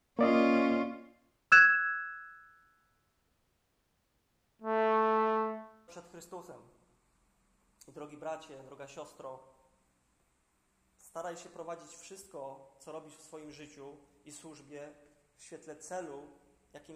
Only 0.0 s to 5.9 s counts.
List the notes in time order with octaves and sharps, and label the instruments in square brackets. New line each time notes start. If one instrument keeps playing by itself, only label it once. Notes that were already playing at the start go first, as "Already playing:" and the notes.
[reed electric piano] A#3 D5 D#5 [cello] C#4 F4
[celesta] E6 F#6 G#6 E7
[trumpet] A3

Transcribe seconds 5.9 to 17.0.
przed Chrystusem. I drogi bracie, droga siostro, staraj się prowadzić wszystko, co robisz w swoim życiu i służbie w świetle celu, jakim